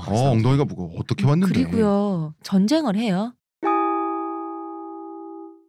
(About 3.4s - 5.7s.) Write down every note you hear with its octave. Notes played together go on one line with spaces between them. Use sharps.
E4 G4 G#5 D#6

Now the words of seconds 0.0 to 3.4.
어 엉덩이가 무거워. 어떻게 왔는데? 그리고요 전쟁을 해요.